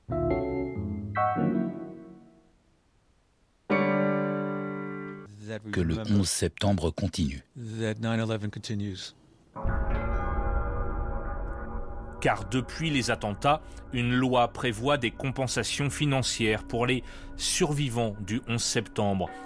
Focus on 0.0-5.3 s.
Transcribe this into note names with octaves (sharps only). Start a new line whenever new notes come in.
A#1 D#2 B2 D#3 F4 E5
C2 C#4 F#4 A4 C7
F2 G#2
D#5 F#5 C#6 E6 G6 B6
D3 D#3 F3 F#3 A#3 C#4
F#3 E4
D3 G3 C#5 D5 C#7